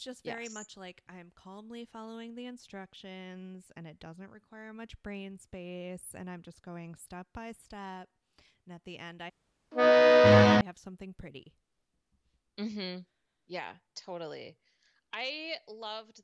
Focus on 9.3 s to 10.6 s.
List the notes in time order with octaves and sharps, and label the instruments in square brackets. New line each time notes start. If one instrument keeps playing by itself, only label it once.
[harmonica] B3 D#4
[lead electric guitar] G#2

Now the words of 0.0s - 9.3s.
just very Yes. much like I'm calmly following the instructions and it doesn't require much brain space. And I'm just going step by step. And at the end, I